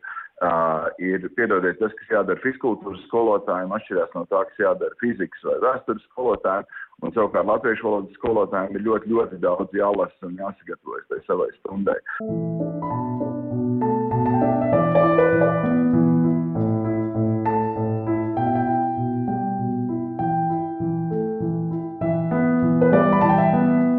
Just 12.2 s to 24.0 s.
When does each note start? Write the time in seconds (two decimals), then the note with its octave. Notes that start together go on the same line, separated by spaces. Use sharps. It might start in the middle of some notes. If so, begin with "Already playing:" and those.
Already playing: A3 E5
12.29 E3
12.60 D4
12.82 B5
12.90 B2 A5
13.20 D4
13.50 B2
13.81 A3 A5
14.11 B2 A5
14.26 A5
14.34 G5
14.41 D4 E5
14.61 E5
14.72 E3 D5
14.95 D5
15.02 E4
15.18 B4
15.32 E3
15.41 D5
15.63 B3
15.93 E3
16.24 E4
16.55 A2
16.84 E4
17.15 A2
17.45 A3 A5
17.76 A2
18.07 E4
18.36 B2 G5
18.46 E5
18.55 G5
18.67 E4
18.97 B2
19.28 G3 G5
19.59 B2
19.89 E4
20.19 E3 G5
20.50 E4
20.80 E3
21.10 A3
21.40 E3
21.71 E4
22.01 E3 E5
22.31 B3
22.62 E3
22.81 B4
22.92 G3 D5
23.12 B5
23.21 E3 A5
23.29 G5
23.38 E5
23.53 B3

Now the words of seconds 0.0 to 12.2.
Uh, ir, piedodiet, tas, kas jādara fiskultūras skolotājiem, atšķirās no tā, kas jādara fizikas vai vēstures skolotājiem, un savukārt latviešu valodas skolotājiem ir ļoti, ļoti daudz jālasa un jāsagatavojas tai savai stundai.